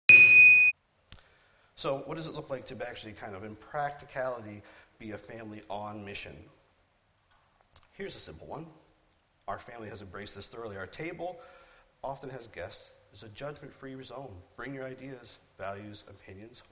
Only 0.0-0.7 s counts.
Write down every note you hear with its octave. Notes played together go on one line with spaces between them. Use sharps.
D#7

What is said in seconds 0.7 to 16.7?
So, what does it look like to actually kind of, in practicality, be a family on mission? Here's a simple one. Our family has embraced this thoroughly. Our table often has guests. It's a judgment free zone. Bring your ideas, values, opinions.